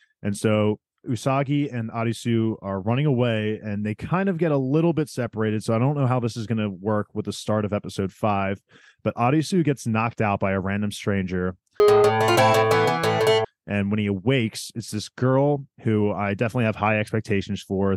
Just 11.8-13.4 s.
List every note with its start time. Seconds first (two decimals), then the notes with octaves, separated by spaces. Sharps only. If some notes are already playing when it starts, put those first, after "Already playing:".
Already playing: G#3
11.88 A2
12.04 A2
12.20 A3
12.28 F4
12.37 A2 C4 E4
12.54 A2
12.71 E3 B3
12.87 E3
13.04 A2 A3
13.21 A2
13.27 A3